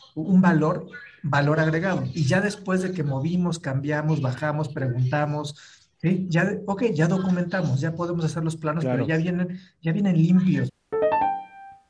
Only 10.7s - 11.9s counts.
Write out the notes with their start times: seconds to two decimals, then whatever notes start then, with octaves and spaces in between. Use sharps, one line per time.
10.92 A4
11.02 D#5
11.12 A5
11.21 G5